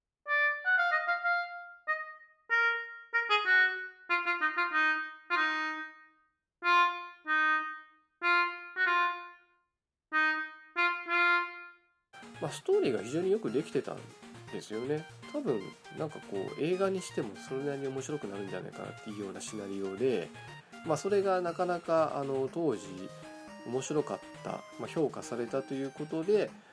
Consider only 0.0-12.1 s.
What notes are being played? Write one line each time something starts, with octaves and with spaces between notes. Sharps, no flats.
D5
F#5
F5
D#5
F5
F5
D#5
A#4
A#4
G#4
F#4
F4
F4
D#4
F4
D#4
F4
D#4
F4
D#4
F4
F#4
F4
D#4
F4
F4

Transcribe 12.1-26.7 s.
まあ、ストーリーが非常によくできてたんですよね多分なんかこう映画にしてもそれなりに面白くなるんじゃないかなっていうようなシナリオで、まあ、それがなかなかあの当時面白かった、まあ、評価されたということで、